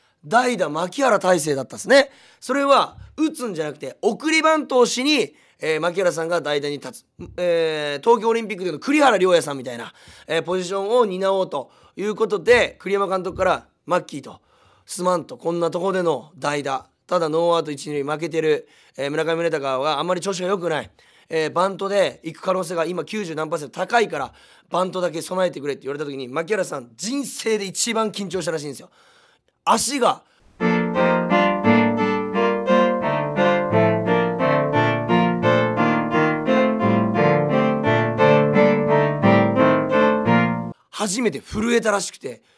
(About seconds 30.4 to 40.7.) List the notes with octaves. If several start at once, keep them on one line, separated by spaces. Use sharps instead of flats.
F3 A#3 D4 A4
F3 A#3 D#4 G4 C5
G3 D4 F4
A2 G3 A#3 D4 A4
G3 D4 A4
G3 A#3 F4
G3 A#3 F4 C5
D3 A3 D#4
G3 D4 F4 C5
A2 F3 A3
F3 A#3 D4
D3 A3 C4
A#2 A3 D4
F3 A#3 F4 A#4
A#2 A3 D4 A4 C5
D#3 A#3 D4 F4
D#3 A#3 F4
A3 C4 F4 C5
A2 G3 C4 F4
D3 F3 A#3 F4
A3 C4 G4 C5
A#2 A3 D4
D3 A3 D4 A4 C5
D3 G3 A#3 D4 A4
D3 A3 D#4
A2 G3 C4 G4 A#4
D#3 A3 C4
A3 D4 A4 C5
A#2 F3 A#3 F4 A#4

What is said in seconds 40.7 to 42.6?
初めて震えたらしくて